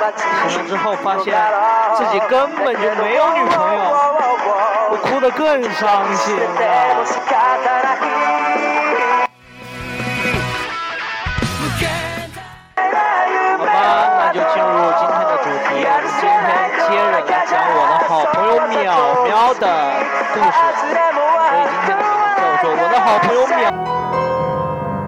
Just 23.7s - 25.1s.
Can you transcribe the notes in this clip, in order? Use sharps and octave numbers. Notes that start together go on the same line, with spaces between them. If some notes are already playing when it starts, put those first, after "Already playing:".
Already playing: E1 F#4 F#5
B4 B5
E1
C5 C6
G1
G2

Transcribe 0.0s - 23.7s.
醒了之后发现自己根本就没有女朋友，我哭得更伤心了。好吧，那就进入今淼淼的故事，所以今天的名字叫做《我的好朋友淼